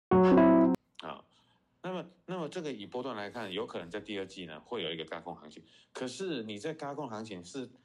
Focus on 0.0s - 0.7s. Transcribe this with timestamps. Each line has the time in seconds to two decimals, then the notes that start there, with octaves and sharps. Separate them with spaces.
0.11 F#3 F#4
0.31 C4
0.37 E4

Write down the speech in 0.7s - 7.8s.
啊。那么，那么这个以波段来看，有可能在第二季呢会有一个高空行情。可是你在高空行情是